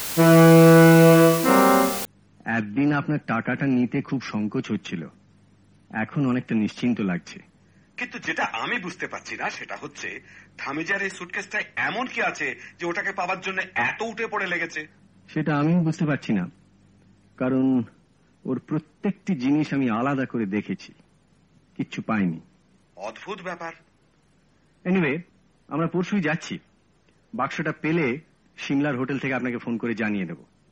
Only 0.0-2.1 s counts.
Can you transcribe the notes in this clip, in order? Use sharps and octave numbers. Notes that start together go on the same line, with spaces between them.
E3
F#3 G3 A#3 C4